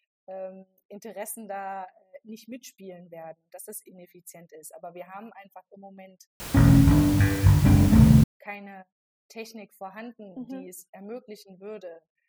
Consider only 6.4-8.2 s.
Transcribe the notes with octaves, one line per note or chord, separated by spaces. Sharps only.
E1 A1 D3 C#4
G1 D4
G2
G1
F#1 G#3 C4 D4
D#1 C2 C#3 A3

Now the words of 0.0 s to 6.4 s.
ähm, Interessen da äh, nicht mitspielen werden, dass das ineffizient ist. Aber wir haben einfach im Moment